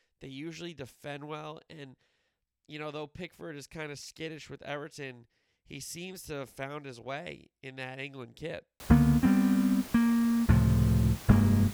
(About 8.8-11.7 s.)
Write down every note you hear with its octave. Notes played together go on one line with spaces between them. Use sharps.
C#2 D3 A#3 B3
G3 A3 B3 C4
A#3
C#2 A2 C3 F3
F1 G2 G#3 A#3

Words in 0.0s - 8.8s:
They usually defend well. And, you know, though Pickford is kind of skittish with Everton, he seems to have found his way in that England kit.